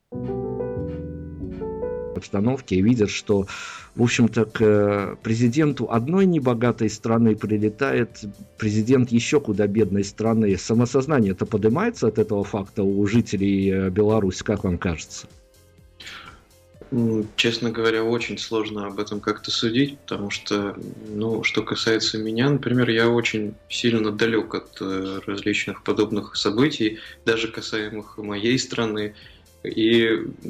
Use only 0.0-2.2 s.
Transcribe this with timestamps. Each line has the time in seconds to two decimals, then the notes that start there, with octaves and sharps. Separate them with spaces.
0.12 C2 B2 F#3 B3
0.28 G4
0.43 A4
0.60 B4
0.76 E2 D3 F#3
1.40 A1 A2 F#3
1.61 A4
1.82 B4